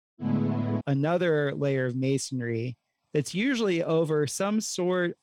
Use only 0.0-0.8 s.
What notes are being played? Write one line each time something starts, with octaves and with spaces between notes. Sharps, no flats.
A2 D3 G#3 A3 B3 E4